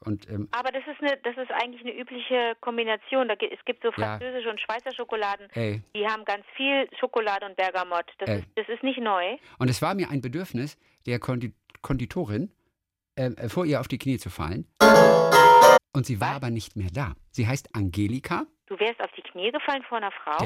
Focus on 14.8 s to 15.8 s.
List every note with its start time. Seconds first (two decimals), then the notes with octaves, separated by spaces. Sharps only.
14.81 G#3 A3 C#4 F4 F5 C#6
14.94 E3 C#5
15.32 F4 G#4 B4 E5 A#5 C6
15.61 B3 F4 C5 D5 D#5 F#5